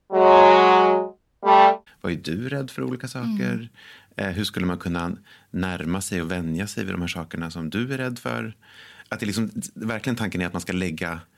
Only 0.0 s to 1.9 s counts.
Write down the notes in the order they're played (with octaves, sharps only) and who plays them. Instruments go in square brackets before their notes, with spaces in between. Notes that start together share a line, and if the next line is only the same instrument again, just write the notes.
[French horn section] F#3 G#3
G3 A3